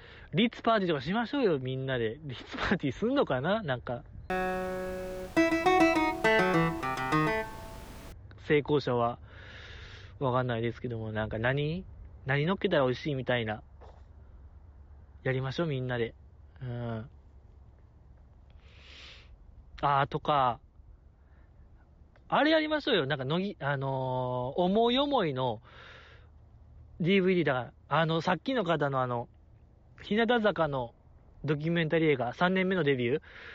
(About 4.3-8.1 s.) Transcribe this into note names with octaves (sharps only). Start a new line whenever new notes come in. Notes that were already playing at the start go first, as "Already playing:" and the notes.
Already playing: F#3
E4
E4
F#4
E4
D#4
A3
F#3
E3
C3
C3
D#3
A3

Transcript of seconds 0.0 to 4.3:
リッツパーティーとかしましょうよ、みんなで。リッツパーティーすんのかな？なんか、